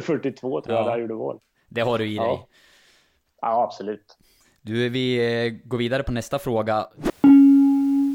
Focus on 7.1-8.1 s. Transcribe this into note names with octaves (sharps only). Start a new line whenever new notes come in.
C#4